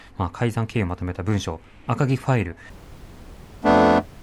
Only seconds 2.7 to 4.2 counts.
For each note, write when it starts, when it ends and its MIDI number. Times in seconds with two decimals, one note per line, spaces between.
3.64 3.98 41
3.64 3.98 57
3.64 3.98 59
3.64 3.98 62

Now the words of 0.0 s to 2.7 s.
まあ、改ざん経緯をまとめた文書、赤木ファイル。